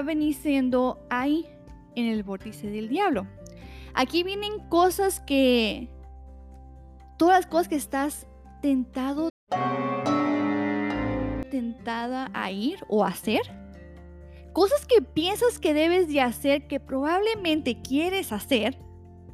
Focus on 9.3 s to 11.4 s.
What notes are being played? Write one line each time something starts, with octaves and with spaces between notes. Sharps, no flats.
C3 G#3 B3 C#5 D#5 F#5
G#2 D4 F#4 E5
A1 C4 F4